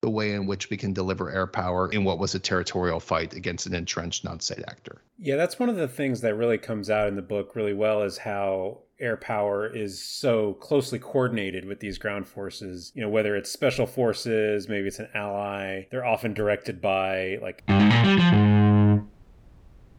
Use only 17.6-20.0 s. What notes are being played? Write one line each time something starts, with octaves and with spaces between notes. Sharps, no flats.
G2
G#2
A#2
G3
F3
G#2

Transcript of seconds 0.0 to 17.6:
the way in which we can deliver air power in what was a territorial fight against an entrenched non state actor. Yeah, that's one of the things that really comes out in the book really well is how air power is so closely coordinated with these ground forces. You know, whether it's special forces, maybe it's an ally, they're often directed by like